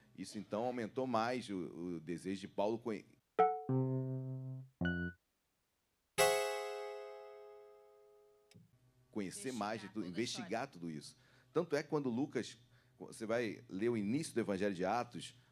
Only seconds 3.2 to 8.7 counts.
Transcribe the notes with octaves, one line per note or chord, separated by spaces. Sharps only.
A4 F#5
C3
F2 F#6
G#4 C5 E5 F#5 C#6